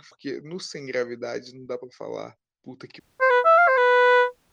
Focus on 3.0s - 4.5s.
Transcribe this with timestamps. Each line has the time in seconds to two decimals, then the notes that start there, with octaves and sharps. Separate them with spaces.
3.21 C5
3.30 B4
3.45 E5
3.58 F5
3.68 C5
3.77 B4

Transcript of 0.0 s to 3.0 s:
porque no Sem Gravidade não dá pra falar puta que